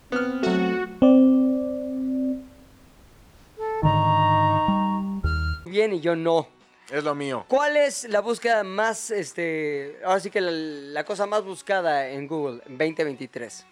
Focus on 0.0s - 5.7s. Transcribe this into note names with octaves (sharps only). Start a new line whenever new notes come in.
B3 C4 F6
F#3 A3 F#4
C4 D5
A4
G#2 D3 D#3 D#4 A#5 C#6
G3
D#2 F6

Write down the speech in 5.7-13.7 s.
bien y yo no. Es lo mío. ¿Cuál es la búsqueda más, este, ahora sí que la, la cosa más buscada en Google en 2023?